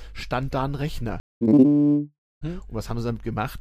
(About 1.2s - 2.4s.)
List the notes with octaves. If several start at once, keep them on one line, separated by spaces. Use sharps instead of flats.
A#2
A2
D3
C3
D3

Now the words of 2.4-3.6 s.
Und was haben sie damit gemacht?